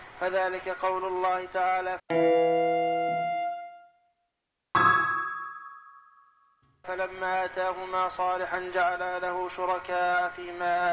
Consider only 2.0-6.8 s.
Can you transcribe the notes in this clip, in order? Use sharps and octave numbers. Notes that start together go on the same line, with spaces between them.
E3 F5
C#6 D#6 E6 G#6